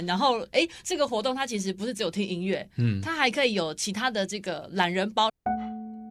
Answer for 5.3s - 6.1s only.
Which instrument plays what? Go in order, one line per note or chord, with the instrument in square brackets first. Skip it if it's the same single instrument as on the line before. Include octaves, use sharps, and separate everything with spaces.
[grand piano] A3 F#5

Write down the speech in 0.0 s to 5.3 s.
然后，哎，这个活动它其实不是只有听音乐，嗯，它还可以有其他的这个懒人包。